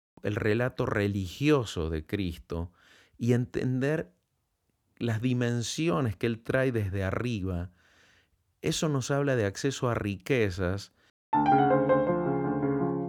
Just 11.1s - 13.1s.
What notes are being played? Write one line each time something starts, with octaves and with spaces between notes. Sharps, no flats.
D2 A5
G5
C#3
F#5
D2 C5
D2 C5
F3 C5
C#3
D2
C#3
F3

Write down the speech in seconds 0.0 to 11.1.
el relato religioso de Cristo, y entender las dimensiones que Él trae desde arriba, eso nos habla de acceso a riquezas,